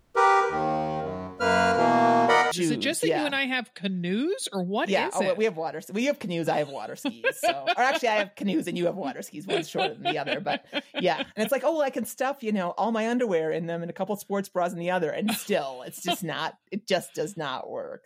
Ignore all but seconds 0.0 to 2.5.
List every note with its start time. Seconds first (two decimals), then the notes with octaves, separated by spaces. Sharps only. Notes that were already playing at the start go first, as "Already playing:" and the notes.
0.16 G4 A#4 B4
0.50 D#2 D#3
1.02 F#2
1.40 F#2 A#3 B4 F6
1.77 B2 E3 A#3
2.29 A#4 D5 D#5 F#5 B5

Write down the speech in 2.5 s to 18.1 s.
shoes is it just that yeah. you and I have canoes or what yeah. oh, We have water. We have canoes. I have water skis. So, or actually, I have canoes and you have water skis. One's shorter than the other, but yeah. And it's like, oh, well, I can stuff you know all my underwear in them and a couple sports bras in the other, and still, it's just not. It just does not work.